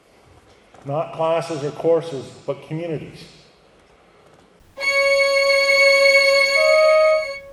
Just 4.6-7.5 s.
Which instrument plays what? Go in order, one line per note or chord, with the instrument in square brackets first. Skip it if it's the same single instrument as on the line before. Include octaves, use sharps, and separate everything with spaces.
[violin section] C#5 C#7
[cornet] D#5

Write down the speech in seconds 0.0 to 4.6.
Not classes or courses, but communities.